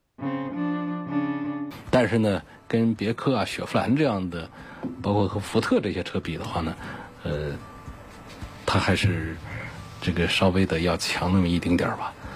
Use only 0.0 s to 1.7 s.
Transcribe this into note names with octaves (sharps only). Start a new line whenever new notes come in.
C#3 C4
F3 D4
C#3 D4